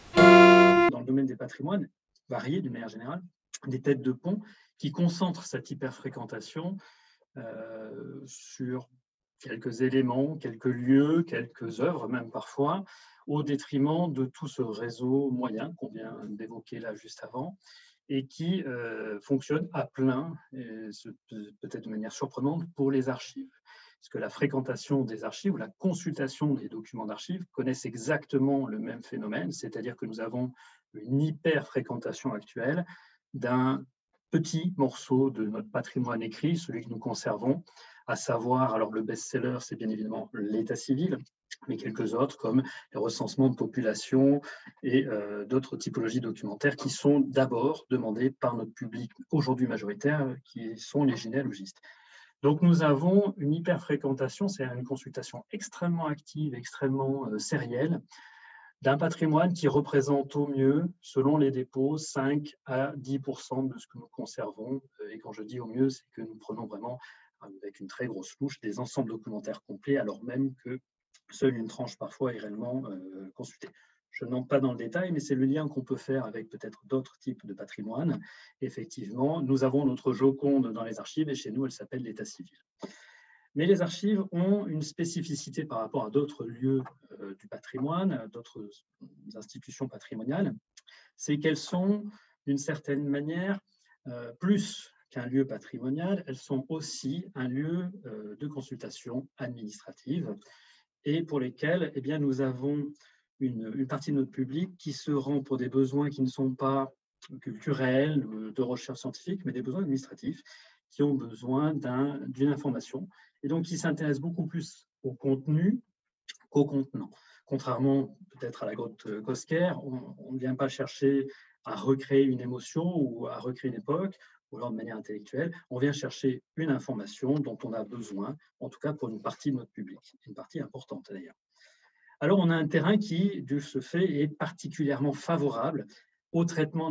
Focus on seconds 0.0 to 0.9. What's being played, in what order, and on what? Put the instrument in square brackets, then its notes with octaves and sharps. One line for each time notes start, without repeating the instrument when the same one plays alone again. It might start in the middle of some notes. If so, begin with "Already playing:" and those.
[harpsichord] F#2 F5 [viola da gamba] F4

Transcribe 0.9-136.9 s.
dans le domaine des patrimoines, variés d'une manière générale, des têtes de pont qui concentrent cette hyperfréquentation euh, sur quelques éléments, quelques lieux, quelques œuvres même parfois, au détriment de tout ce réseau moyen qu'on vient d'évoquer là juste avant, et qui euh, fonctionne à plein, peut-être de manière surprenante, pour les archives. Parce que la fréquentation des archives ou la consultation des documents d'archives connaissent exactement le même phénomène, c'est-à-dire que nous avons une hyper-fréquentation actuelle d'un petit morceau de notre patrimoine écrit, celui que nous conservons, à savoir, alors le best-seller, c'est bien évidemment l'état civil, mais quelques autres comme les recensements de population et euh, d'autres typologies documentaires qui sont d'abord demandées par notre public aujourd'hui majoritaire, qui sont les généalogistes. Donc nous avons une hyper-fréquentation, c'est une consultation extrêmement active, extrêmement euh, sérielle, d'un patrimoine qui représente au mieux, selon les dépôts, 5 à 10% de ce que nous conservons. Euh, et quand je dis au mieux, c'est que nous prenons vraiment, avec une très grosse louche, des ensembles documentaires complets, alors même que seule une tranche parfois est réellement euh, consultée. Je n'entre pas dans le détail, mais c'est le lien qu'on peut faire avec peut-être d'autres types de patrimoine. Effectivement, nous avons notre Joconde dans les archives et chez nous, elle s'appelle l'état civil. Mais les archives ont une spécificité par rapport à d'autres lieux euh, du patrimoine, d'autres institutions patrimoniales, c'est qu'elles sont d'une certaine manière euh, plus qu'un lieu patrimonial, elles sont aussi un lieu de consultation administrative et pour lesquelles eh bien, nous avons une, partie de notre public qui se rend pour des besoins qui ne sont pas culturels, de recherche scientifique, mais des besoins administratifs qui ont besoin d'une information et donc qui s'intéressent beaucoup plus au contenu qu'au contenant. Contrairement peut-être à la grotte Cosquer, on ne vient pas chercher à recréer une émotion ou à recréer une époque, ou alors de manière intellectuelle, on vient chercher une information dont on a besoin, en tout cas pour une partie de notre public, une partie importante d'ailleurs. Alors on a un terrain qui, de ce fait, est particulièrement favorable au traitement